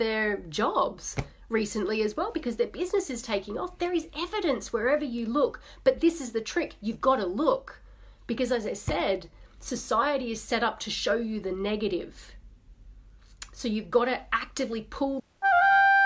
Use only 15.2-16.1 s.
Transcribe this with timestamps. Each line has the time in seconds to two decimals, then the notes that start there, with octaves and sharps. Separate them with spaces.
15.43 G5
15.52 F5
15.61 G5